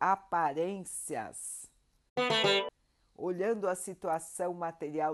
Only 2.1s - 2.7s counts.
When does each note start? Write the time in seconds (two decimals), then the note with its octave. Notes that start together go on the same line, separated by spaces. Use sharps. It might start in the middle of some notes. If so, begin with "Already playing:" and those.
2.17 B3
2.30 A3
2.44 G3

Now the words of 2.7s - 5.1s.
olhando a situação material